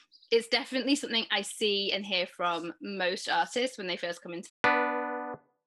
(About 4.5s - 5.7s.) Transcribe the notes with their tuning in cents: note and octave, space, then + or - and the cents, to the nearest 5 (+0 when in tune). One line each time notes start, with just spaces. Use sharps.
B3 +0 D4 +0 B4 -20